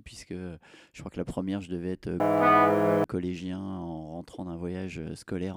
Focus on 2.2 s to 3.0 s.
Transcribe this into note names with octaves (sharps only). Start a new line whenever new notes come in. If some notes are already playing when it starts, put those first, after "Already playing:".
Already playing: G#2 E3
B3